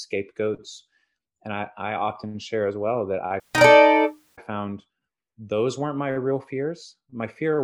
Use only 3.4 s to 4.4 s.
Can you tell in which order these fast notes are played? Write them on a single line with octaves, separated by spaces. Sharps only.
D#4 A#4 D5 A4